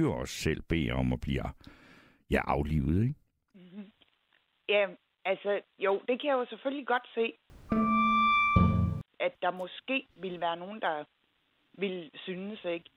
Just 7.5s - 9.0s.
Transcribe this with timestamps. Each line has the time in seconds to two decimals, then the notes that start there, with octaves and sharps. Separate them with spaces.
7.72 A3 D6
8.56 F2 A2 D3